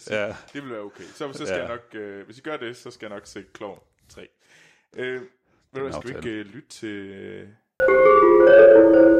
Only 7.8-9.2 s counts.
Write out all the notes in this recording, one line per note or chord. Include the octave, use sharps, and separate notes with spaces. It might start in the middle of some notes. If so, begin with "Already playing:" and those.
Already playing: C5
G4
G#4
F4
C5
C#5
A4 D5
E4
C5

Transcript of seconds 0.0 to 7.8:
Ja. Ja. Det vil være okay. Så, så skal Ja. jeg nok, uh, hvis I gør det, så skal jeg nok se Clown 3. Uh, ved du skal vi ikke uh, lytte til uh,